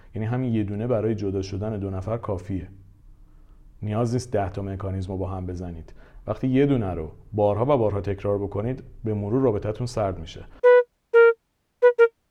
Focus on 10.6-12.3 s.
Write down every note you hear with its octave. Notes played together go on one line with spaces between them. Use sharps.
B4
A#4
B4
A#4